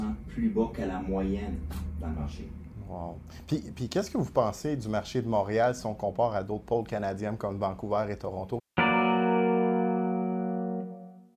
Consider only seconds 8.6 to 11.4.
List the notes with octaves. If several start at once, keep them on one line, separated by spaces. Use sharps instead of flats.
F#3 A#3 A#4 B4 D5